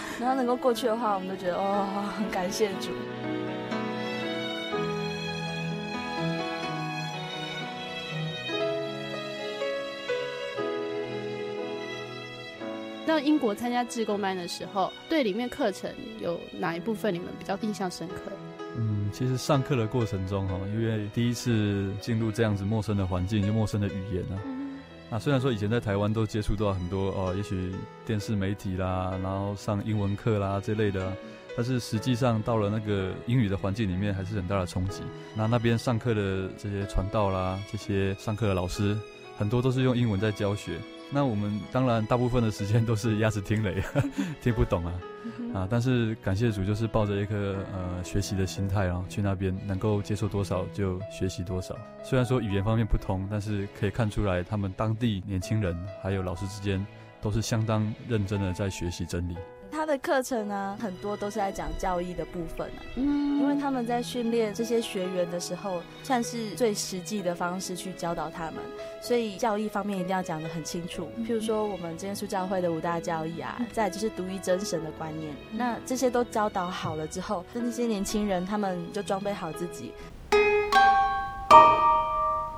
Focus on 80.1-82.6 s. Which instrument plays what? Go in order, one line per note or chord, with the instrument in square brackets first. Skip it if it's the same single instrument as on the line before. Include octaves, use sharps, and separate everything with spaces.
[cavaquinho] G#4
G5 C#6
[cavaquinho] D#5 [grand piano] A#5 D6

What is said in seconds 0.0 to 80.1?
然后能够过去的话，我们都觉得哦，很感谢主。到英国参加志工班的时候，对里面课程有哪一部分你们比较印象深刻？嗯，其实上课的过程中哈，因为第一次进入这样子陌生的环境，就陌生的语言啊。那虽然说以前在台湾都接触到很多哦，也许电视媒体啦，然后上英文课啦这类的，但是实际上到了那个英语的环境里面，还是很大的冲击。那那边上课的这些传道啦，这些上课的老师，很多都是用英文在教学。那我们当然大部分的时间都是鸭子听雷，听不懂啊。啊！但是感谢主，就是抱着一颗呃学习的心态，然后去那边能够接受多少就学习多少。虽然说语言方面不通，但是可以看出来他们当地年轻人还有老师之间都是相当认真的在学习真理。他的课程呢，很多都是在讲教义的部分啊，嗯，因为他们在训练这些学员的时候，算是最实际的方式去教导他们，所以教义方面一定要讲得很清楚。譬如说，我们今天书教会的五大教义啊，再就是独一真神的观念，那这些都教导好了之后，那些年轻人他们就装备好自己，